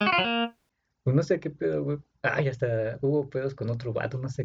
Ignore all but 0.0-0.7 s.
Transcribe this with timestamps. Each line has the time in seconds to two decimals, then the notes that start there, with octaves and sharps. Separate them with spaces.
0.01 G#3
0.07 F#4
0.12 F4
0.18 F#3
0.24 A#3